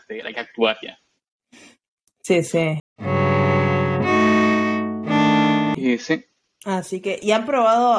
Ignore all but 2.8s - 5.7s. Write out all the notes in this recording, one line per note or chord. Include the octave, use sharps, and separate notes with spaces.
G2 C#3 F#3
A3 D#4 F#4
D#3 A3 D4